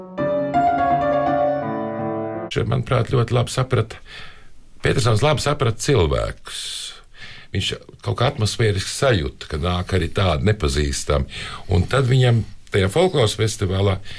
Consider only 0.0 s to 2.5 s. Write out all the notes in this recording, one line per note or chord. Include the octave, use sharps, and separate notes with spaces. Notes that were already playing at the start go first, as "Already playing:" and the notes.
Already playing: F#3
C#3 D5
C#3 F5
F#5
C#5 F5
C#3 F5
D5
C#5 F5
C#3 D5 F#5
A2
A2
F3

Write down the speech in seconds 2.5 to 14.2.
manuprāt, ļoti labi saprata, Petersons labi saprata cilvēkus. Viņš kaut kā atmosfēriski sajūta, ka nāk arī tādi nepazīstami. Un tad viņam tajā folkloras festivālā